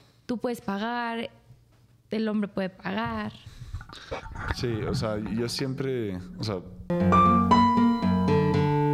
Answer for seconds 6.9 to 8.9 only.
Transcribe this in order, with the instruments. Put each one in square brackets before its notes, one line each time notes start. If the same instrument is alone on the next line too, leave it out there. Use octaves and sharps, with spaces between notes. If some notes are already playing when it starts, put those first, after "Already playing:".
Already playing: [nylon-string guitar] F3
F#2
[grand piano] D6
[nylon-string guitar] A#3
[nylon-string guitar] A#3 [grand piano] B5
[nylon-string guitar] A#3
F#2
D3
D3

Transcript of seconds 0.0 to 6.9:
tú puedes pagar, el hombre puede pagar. Sí, o sea, yo siempre, o sea,